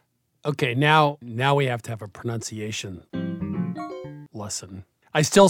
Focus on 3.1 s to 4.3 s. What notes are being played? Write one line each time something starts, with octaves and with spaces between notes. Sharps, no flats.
G#2 F3 G3 C4 E4
F#2 D#3 G3
A#2 C#3 F3 F#3 A3
D#4 F5 C#6
F#4 C5
D3